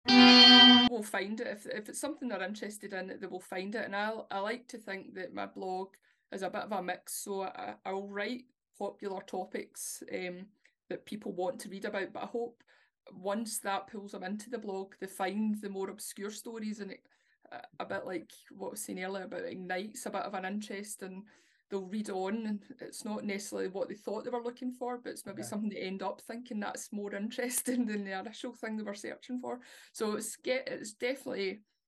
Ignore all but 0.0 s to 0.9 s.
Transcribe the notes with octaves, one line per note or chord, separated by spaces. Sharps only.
B3 G4
F4
G4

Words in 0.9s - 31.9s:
will find it if if it's something they're interested in, they will find it. And I I like to think that my blog is a bit of a mix. So I, I'll write popular topics um, that people want to read about, but I hope once that pulls them into the blog, they find the more obscure stories and it, a bit like what was seen earlier about ignites a bit of an interest and they'll read on and it's not necessarily what they thought they were looking for, but it's maybe okay. something they end up thinking that's more interesting than the initial thing they were searching for. So it's get it's definitely